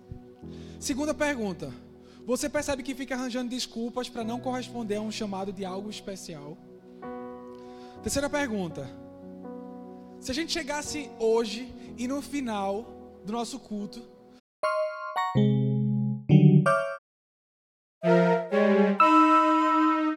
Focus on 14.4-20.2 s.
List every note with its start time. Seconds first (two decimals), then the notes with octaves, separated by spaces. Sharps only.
14.63 D#5 C6 C#6 F6
15.16 F#5 A#5 C#6 A#6
15.35 C3 G#3
16.29 D3 D#3 F#3 G3
16.66 C#5 E5 D6 F6 G6
18.03 F3 A#4 E5
18.51 G3 G#3 C#5
19.00 D#4 B5 E6